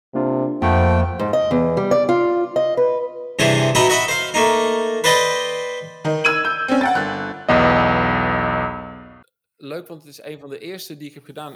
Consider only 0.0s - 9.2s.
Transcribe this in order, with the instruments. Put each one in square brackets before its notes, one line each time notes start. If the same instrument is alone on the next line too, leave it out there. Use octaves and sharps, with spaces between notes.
[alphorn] C3 [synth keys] A#3 D4 F4
[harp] F2 [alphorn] F3 [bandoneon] A3 G5 [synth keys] A#3 E5 F#5
[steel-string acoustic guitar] G#2
D#5
E2
G3
D5
F4
D#5
B4
[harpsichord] G2 C3 E3 D4 G#4 C5
B2 D#4 E5 G5 B5 D#6
F#4 D#5 E5 B5
C5 F5
A3 A#3 D#4
B4 C5 D5 D#5 G5 B5
[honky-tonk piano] D#3 D#4
E6 G#6 D#7 F#7
G6
C4 C#4
F#5 G5 A6
G1 F#6
[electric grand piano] B1 E2 B3 D#5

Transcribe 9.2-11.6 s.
leuk, want het is een van de eerste die ik heb gedaan.